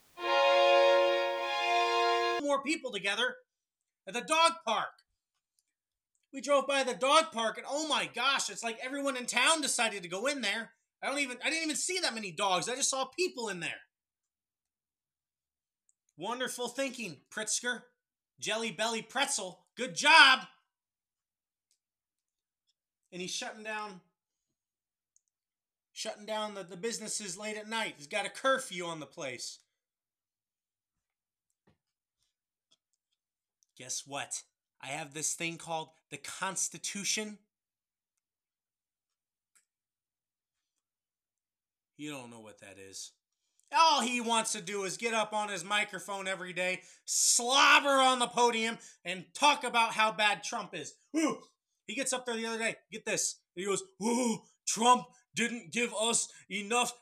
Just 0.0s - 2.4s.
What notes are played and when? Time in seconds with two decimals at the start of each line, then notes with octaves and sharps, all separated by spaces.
0.20 F4 A#4 C#5 G#5
1.38 F4 A#4 F5 G#5